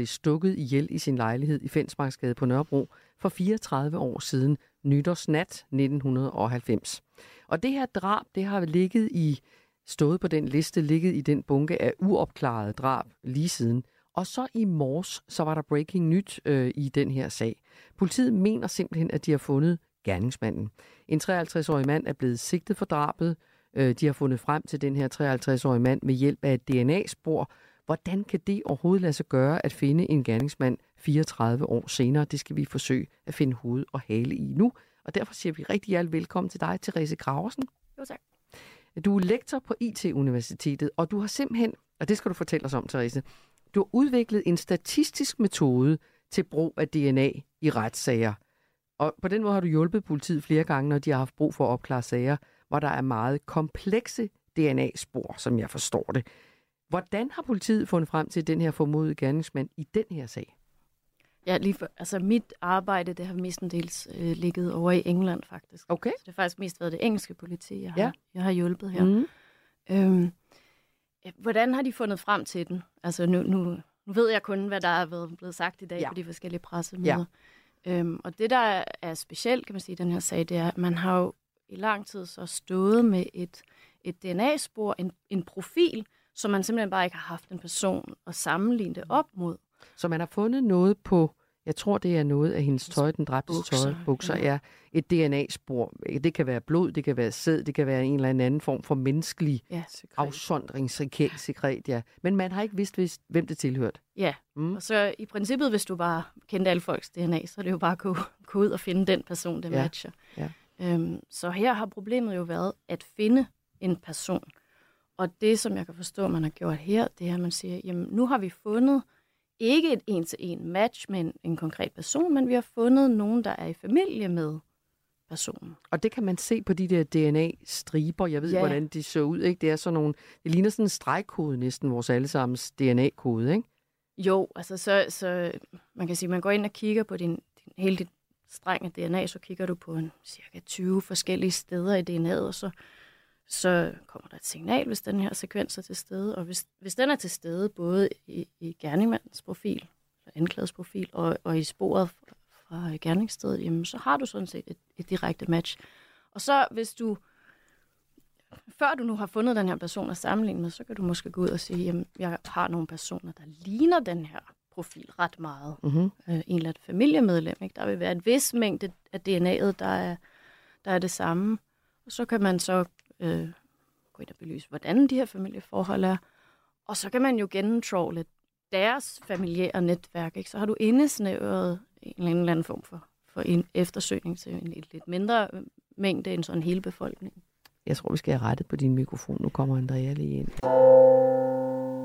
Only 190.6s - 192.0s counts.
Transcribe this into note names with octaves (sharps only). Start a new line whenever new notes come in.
C3 B4 A5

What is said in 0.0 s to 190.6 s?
stukket ihjel i sin lejlighed i Fensmarksgade på Nørrebro for 34 år siden, nytårsnat 1990. Og det her drab, det har ligget i, stået på den liste, ligget i den bunke af uopklarede drab lige siden. Og så i morges, så var der breaking nyt øh, i den her sag. Politiet mener simpelthen, at de har fundet gerningsmanden. En 53-årig mand er blevet sigtet for drabet. Øh, de har fundet frem til den her 53-årige mand med hjælp af et DNA-spor. Hvordan kan det overhovedet lade sig gøre at finde en gerningsmand 34 år senere? Det skal vi forsøge at finde hoved og hale i nu. Og derfor siger vi rigtig hjertelig velkommen til dig, Therese Graversen. Jo, tak. Du er lektor på IT-universitetet, og du har simpelthen, og det skal du fortælle os om, Therese, du har udviklet en statistisk metode til brug af DNA i retssager. Og på den måde har du hjulpet politiet flere gange, når de har haft brug for at opklare sager, hvor der er meget komplekse DNA-spor, som jeg forstår det. Hvordan har politiet fundet frem til den her formodede gerningsmand i den her sag? Ja, lige for, altså mit arbejde, det har mestendels øh, ligget over i England faktisk. Okay. Så det har faktisk mest været det engelske politi, jeg har, Ja. jeg har hjulpet her. Mm. Øhm, ja, hvordan har de fundet frem til den? Altså nu, nu, nu ved jeg kun, hvad der er blevet sagt i dag Ja. på de forskellige pressemøder. Øhm, og det, der er specielt, kan man sige, i den her sag, det er, at man har jo i lang tid så stået med et, et DNA-spor, en, en profil, som man simpelthen bare ikke har haft en person at sammenligne det op mod. Så man har fundet noget på, jeg tror det er noget af hendes tøj, den dræbtes Bukser, tøj, bukser, ja. ja. et DNA-spor. Det kan være blod, det kan være sæd, det kan være en eller anden form for menneskelig Ja, afsondringssekret, ja. Men man har ikke vidst, vidst hvem det tilhørte. Ja, mm. og så i princippet, hvis du bare kendte alle folks DNA, så er det jo bare at gå, gå ud og finde den person, det Ja, matcher. ja. Øhm, så her har problemet jo været at finde en person. Og det, som jeg kan forstå, man har gjort her, det er, at man siger, jamen nu har vi fundet ikke et en-til-en match med en, en konkret person, men vi har fundet nogen, der er i familie med personen. Og det kan man se på de der DNA-striber. Jeg ved Ja. hvordan de så ud. Ikke? Det er sådan nogle, det ligner sådan en stregkode næsten, vores allesammens DNA-kode. Ikke? Jo, altså så, så man kan sige, man går ind og kigger på din, din hele dit streng af DNA, så kigger du på en cirka 20 forskellige steder i DNA'et, og så, så kommer der et signal, hvis den her sekvens er til stede. Og hvis, hvis den er til stede både i, i gerningsmandens profil, eller anklagets profil, og, og i sporet fra, fra gerningsstedet, jamen, så har du sådan set et, et direkte match. Og så hvis du, før du nu har fundet den her person at sammenligne med, så kan du måske gå ud og sige, jamen, jeg har nogle personer, der ligner den her profil ret meget. Mhm. Øh, en eller anden familiemedlem. Ikke? Der vil være en vis mængde af DNA'et, der er, der er det samme. Og så kan man så øh, gå ind og belyse, hvordan de her familieforhold er. Og så kan man jo gennemtrawle deres familiære netværk. Ikke? Så har du indesnævret en eller anden form for, for en eftersøgning til en lidt, lidt mindre mængde end sådan hele befolkning. Jeg tror, vi skal have rettet på din mikrofon. Nu kommer Andrea lige ind.